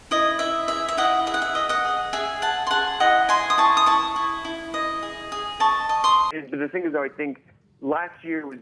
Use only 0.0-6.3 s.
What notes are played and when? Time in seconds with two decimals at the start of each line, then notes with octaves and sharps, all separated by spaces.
0.11 E4 D#5
0.39 E4 E5
0.68 G#4 E5
0.88 E5
0.97 E4 D#5 F#5
1.27 G#4 E5
1.34 F#5
1.42 E5
1.55 D#5
1.69 D#5 F#5
1.85 G#4
2.13 G#4 E5 G#5
2.42 G#4 F#5 A5
2.67 C6
2.71 G#4 F#5 A5
3.00 E4 D#5 F#5
3.29 D#5 G#5 C6
3.50 D#6
3.58 E4 A5 C#6
3.77 D#6
3.86 E4 A5 C#6
4.16 E4
4.45 E4
4.74 D#5
5.03 G#4
5.32 G#4
5.60 D#5 A5 C#6
5.89 D#5
6.04 C6 D#6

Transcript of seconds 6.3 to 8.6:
and the thing is, though, I think last year was